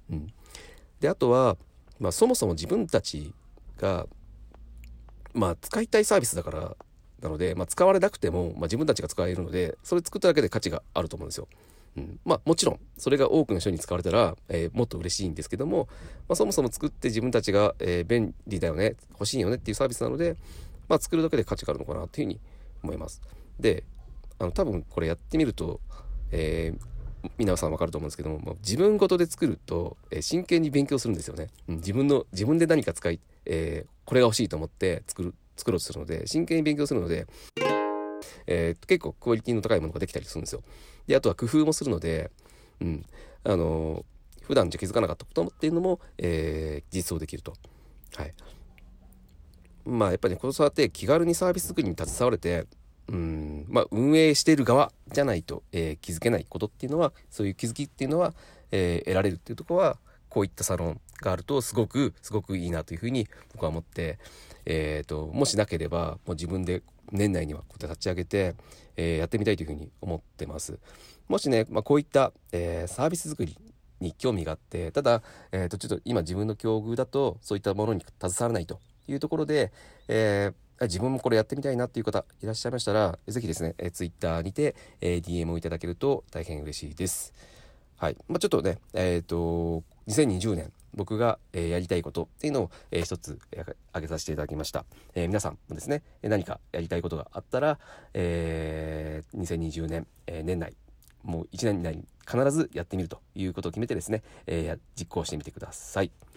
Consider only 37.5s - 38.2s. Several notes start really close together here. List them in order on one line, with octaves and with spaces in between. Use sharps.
A#4 C5 G#4 D#4